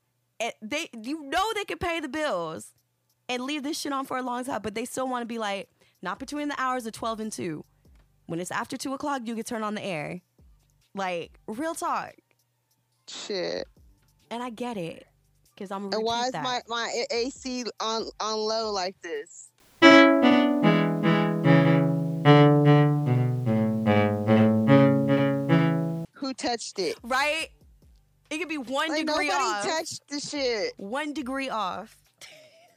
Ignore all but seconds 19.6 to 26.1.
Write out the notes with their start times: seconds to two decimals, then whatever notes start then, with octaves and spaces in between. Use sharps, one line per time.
19.82 C#4 E4
20.22 B3 D4
20.63 E3 G#3
21.03 E3 G#3
21.44 C#3 E3
22.25 D3
22.65 D3
23.06 B2
23.46 A2
23.87 G#2
24.27 A2
24.68 C#3
25.08 C#3
25.49 C#3 E3